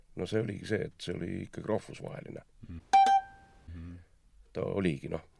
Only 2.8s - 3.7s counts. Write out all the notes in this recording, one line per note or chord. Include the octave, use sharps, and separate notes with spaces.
G5
G5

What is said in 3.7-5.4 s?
-hmm. ta oligi noh,